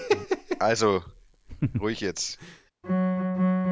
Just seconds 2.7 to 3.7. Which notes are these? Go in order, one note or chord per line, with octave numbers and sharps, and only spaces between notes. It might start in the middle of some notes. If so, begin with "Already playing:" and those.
F#3
F#3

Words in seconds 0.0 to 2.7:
also, ruhig jetzt.